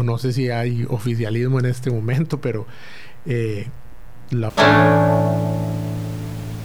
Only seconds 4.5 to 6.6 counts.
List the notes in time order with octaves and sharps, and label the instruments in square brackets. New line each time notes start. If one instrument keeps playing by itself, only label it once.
[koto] A2 E3 A3 C#4 D4 E5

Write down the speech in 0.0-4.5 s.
no sé si hay oficialismo en este momento, pero eh, la